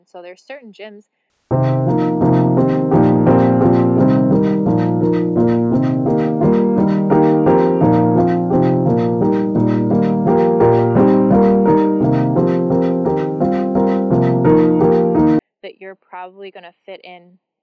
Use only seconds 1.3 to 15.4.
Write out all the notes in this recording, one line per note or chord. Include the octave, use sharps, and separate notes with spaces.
C3 D#3 C4
F3 A#3 D#4
C3 F3 A#3 D#4
D#3 C4 G4
A#2 F3 D#4 G4
A#2 F3 C4 G4 A#4
A#2 F3 C4 G4
C3 D#3 G3 C4
D#3 G3 D#4 A#4
A#2 F3 A#3 D#4
F3 D#4 A#4
A#2 A#3 F4 A#4
C3 D#3 C4
D#3 A#3 G4
G3 A#3 F4
D#3 G3 D#4
D#3 A#3 D#4 G4 A#4
F3 C4 G4 A#4
A#2 F3 A#3 D#4
F3 C4 F4
C3 F3 C4 D#4 G4
A#2 F3 A#3
G3 D#4 G4 A#4
A#2 G3 D#4
D#3 G3 A#3
F3 A#3 G4 A#4
A#2 A#3 G4 A#4
G3 C4 D#4 G4
G3 A#3 F4 A#4
G3 D#4 A#4
C3 D#3 A#3
F3 C4 G4 A#4
F3 C4 G4 A#4
D#3 C4 G4 A#4
G3 C4 F4
G3 C4 F4 A#4
C3 F3 A#3
F3 A#3 D#4 A#4
F3 A#3 G4 A#4
D#3 A#3 D#4